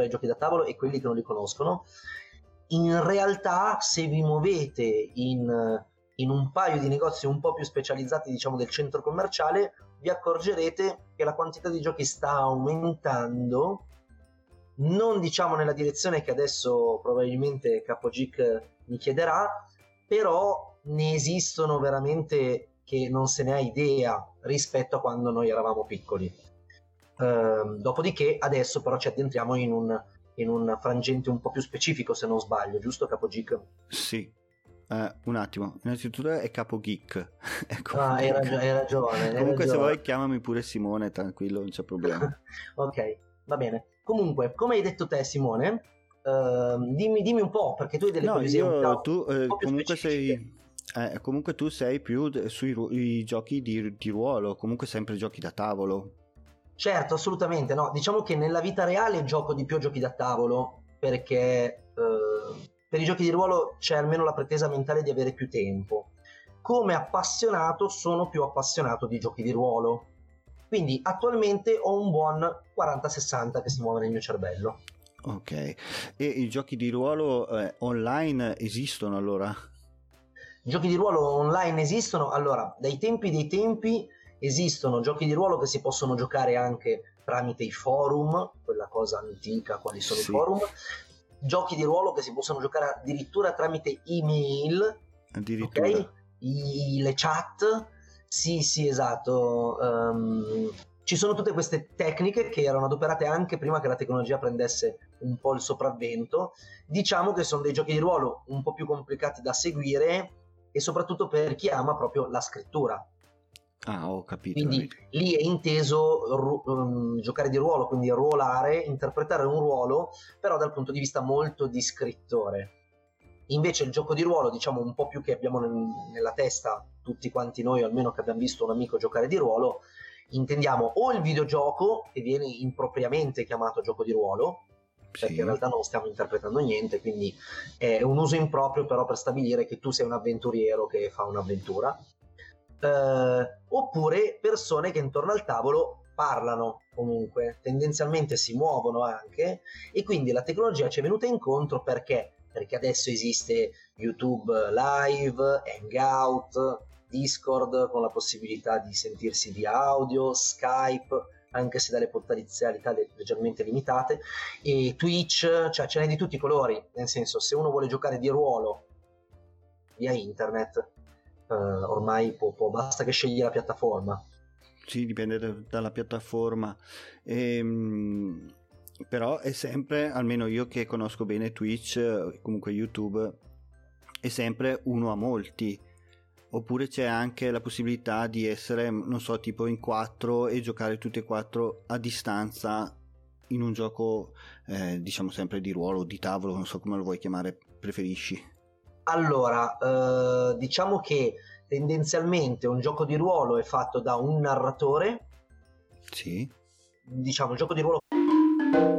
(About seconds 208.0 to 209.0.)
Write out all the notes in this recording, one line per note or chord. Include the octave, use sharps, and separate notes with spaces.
D4 F4
D#4 B5
C#4
F3 E4 A#4 B4 D#5 G5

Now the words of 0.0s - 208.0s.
i giochi da tavolo e quelli che non li conoscono. In realtà, se vi muovete in, in un paio di negozi un po' più specializzati, diciamo, del centro commerciale, vi accorgerete che la quantità di giochi sta aumentando non diciamo nella direzione che adesso probabilmente CapoGIC mi chiederà, però ne esistono veramente che non se ne ha idea rispetto a quando noi eravamo piccoli. Uh, dopodiché adesso però ci addentriamo in un, in un, frangente un po' più specifico se non sbaglio, giusto Capo Geek? Sì. Uh, un attimo, innanzitutto è Capo Geek. ecco. Ah, hai, ragio- hai ragione. Comunque se vuoi chiamami pure Simone, tranquillo, non c'è problema. ok, va bene. Comunque, come hai detto te Simone, uh, dimmi, dimmi, un po', perché tu hai delle no, cose io, un po' tu eh, comunque sei eh, comunque tu sei più sui giochi di, di, ruolo, comunque sempre giochi da tavolo. Certo, assolutamente, no. Diciamo che nella vita reale gioco di più giochi da tavolo perché eh, per i giochi di ruolo c'è almeno la pretesa mentale di avere più tempo. Come appassionato sono più appassionato di giochi di ruolo. Quindi attualmente ho un buon 40-60 che si muove nel mio cervello. Ok, e i giochi di ruolo eh, online esistono allora? Giochi di ruolo online esistono? Allora, dai tempi dei tempi esistono giochi di ruolo che si possono giocare anche tramite i forum, quella cosa antica, quali sono sì. i forum. Giochi di ruolo che si possono giocare addirittura tramite email, addirittura. Okay? I, le chat. Sì, sì, esatto. Um, ci sono tutte queste tecniche che erano adoperate anche prima che la tecnologia prendesse un po' il sopravvento. Diciamo che sono dei giochi di ruolo un po' più complicati da seguire e soprattutto per chi ama proprio la scrittura. Ah, ho capito. Quindi lì è inteso ru- um, giocare di ruolo, quindi ruolare, interpretare un ruolo, però dal punto di vista molto di scrittore. Invece il gioco di ruolo, diciamo un po' più che abbiamo nel- nella testa tutti quanti noi, almeno che abbiamo visto un amico giocare di ruolo, intendiamo o il videogioco, che viene impropriamente chiamato gioco di ruolo, perché sì. in realtà non stiamo interpretando niente, quindi è un uso improprio però per stabilire che tu sei un avventuriero che fa un'avventura. Eh, oppure persone che intorno al tavolo parlano comunque, tendenzialmente si muovono anche e quindi la tecnologia ci è venuta incontro perché? Perché adesso esiste YouTube Live, Hangout, Discord con la possibilità di sentirsi via audio, Skype, anche se dalle potenzialità leggermente limitate, e Twitch, cioè ce n'è di tutti i colori, nel senso se uno vuole giocare di ruolo via internet, eh, ormai può, può, basta che scegli la piattaforma. Sì, dipende da, dalla piattaforma. Ehm, però è sempre, almeno io che conosco bene Twitch, comunque YouTube, è sempre uno a molti Oppure c'è anche la possibilità di essere, non so, tipo in quattro e giocare tutti e quattro a distanza in un gioco, eh, diciamo sempre di ruolo, di tavolo, non so come lo vuoi chiamare, preferisci? Allora, eh, diciamo che tendenzialmente un gioco di ruolo è fatto da un narratore. Sì. Diciamo, il gioco di ruolo